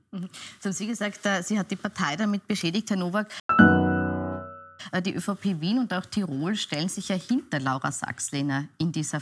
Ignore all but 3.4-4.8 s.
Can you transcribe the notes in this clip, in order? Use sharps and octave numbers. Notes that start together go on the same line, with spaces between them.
E6
F#2 D#3 F#3 B3 F#6